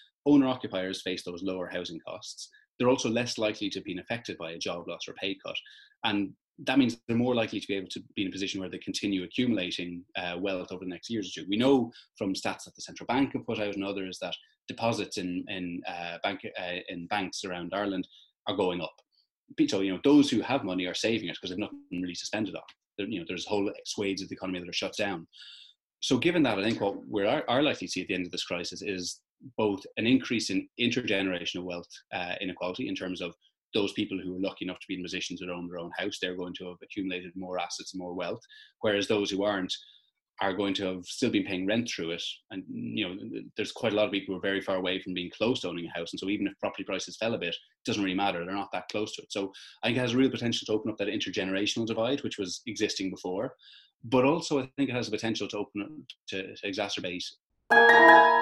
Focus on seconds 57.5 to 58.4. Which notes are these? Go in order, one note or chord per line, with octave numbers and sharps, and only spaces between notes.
A#3 G#5
A#5
E4
G#5